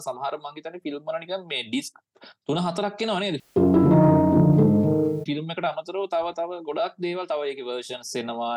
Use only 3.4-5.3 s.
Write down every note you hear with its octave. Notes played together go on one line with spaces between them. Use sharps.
F#2 F4
E4
D3 F3
D#4
F#2
D3 F3
G#2 A4
D#3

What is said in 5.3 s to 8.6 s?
ෆිල්ම් එකට අමතරව තව තව ගොඩක් දේවල් තව ඒකේ වර්ෂන්ස් එනවා.